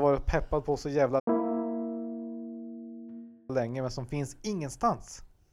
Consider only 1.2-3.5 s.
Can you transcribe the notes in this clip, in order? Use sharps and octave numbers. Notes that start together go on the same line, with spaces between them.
A#3 E4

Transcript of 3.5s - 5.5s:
länge men som finns ingenstans